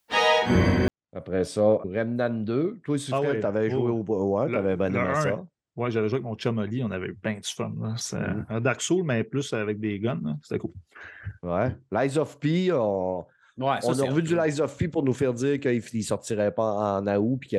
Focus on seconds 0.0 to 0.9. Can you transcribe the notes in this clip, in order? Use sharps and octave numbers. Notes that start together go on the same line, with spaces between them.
A#4 B4 D#5 F#5 G#5 A#5
G1 C2 F2 B2 F#3 G6